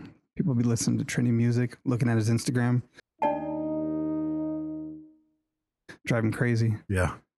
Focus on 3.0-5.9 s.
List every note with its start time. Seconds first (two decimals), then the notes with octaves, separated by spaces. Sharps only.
3.22 D#2 D4 D#4 D5 A5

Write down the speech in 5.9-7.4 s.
driving crazy. Yeah.